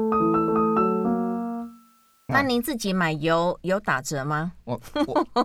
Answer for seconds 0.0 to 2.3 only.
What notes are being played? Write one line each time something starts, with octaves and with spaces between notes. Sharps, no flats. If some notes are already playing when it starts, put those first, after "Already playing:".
Already playing: A3
D#6
E3
E6
A3
D#6
F#3 E6
A#3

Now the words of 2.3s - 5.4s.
那您自己买邮有打折吗？我我